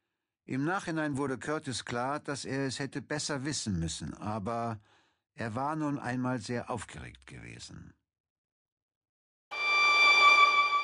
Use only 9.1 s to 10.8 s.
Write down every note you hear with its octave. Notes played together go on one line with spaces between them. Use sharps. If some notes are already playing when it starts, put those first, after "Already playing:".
D6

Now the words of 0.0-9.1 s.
Im Nachhinein wurde Curtis klar, dass er es hätte besser wissen müssen, aber er war nun einmal sehr aufgeregt gewesen.